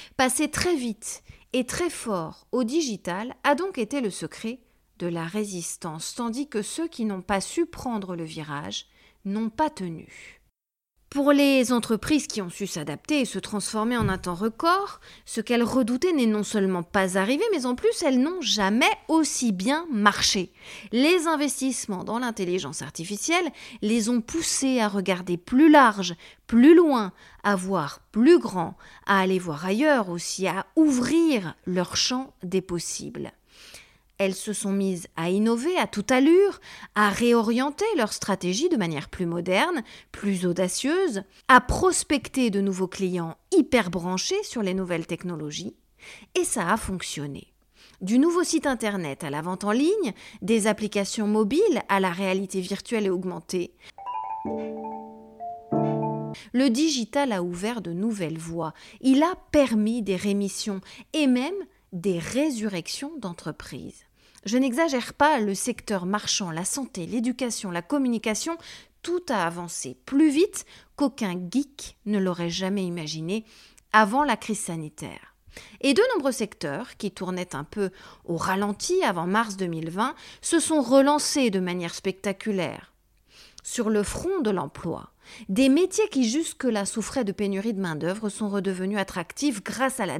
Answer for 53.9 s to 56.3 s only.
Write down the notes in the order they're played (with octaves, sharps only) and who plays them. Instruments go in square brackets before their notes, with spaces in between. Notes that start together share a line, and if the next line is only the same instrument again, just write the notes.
[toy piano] G5
B5
A5
G5
A5
[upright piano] A3 D4 A4 [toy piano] G5
[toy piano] G5
A5
G5
F5
[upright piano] D3 A3 E4 [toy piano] F5
[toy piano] A5
G5
A5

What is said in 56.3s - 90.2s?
le digital a ouvert de nouvelles voies. Il a permis des rémissions et même des résurrections d'entreprises. Je n'exagère pas, le secteur marchand, la santé, l'éducation, la communication, tout a avancé plus vite qu'aucun geek ne l'aurait jamais imaginé avant la crise sanitaire. Et de nombreux secteurs, qui tournaient un peu au ralenti avant mars 2020, se sont relancés de manière spectaculaire. Sur le front de l'emploi, des métiers qui jusque-là souffraient de pénurie de main-d'œuvre sont redevenus attractifs grâce à la